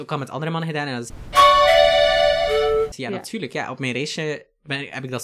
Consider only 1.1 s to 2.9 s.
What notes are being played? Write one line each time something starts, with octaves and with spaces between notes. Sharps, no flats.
D5 F#5 C#6
E5
A4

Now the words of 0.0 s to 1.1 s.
ook al met andere mannen gedaan? En dan